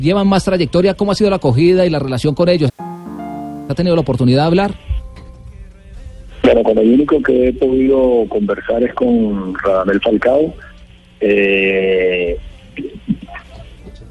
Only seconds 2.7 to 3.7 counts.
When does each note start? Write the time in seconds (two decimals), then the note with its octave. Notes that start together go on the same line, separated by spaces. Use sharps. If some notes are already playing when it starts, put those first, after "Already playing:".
2.79 F3 G#5
3.06 D2
3.19 F5
3.33 D3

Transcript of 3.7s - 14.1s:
¿Ha tenido la oportunidad de hablar? Bueno, con el único que he podido conversar es con Radamel Falcao. Eh...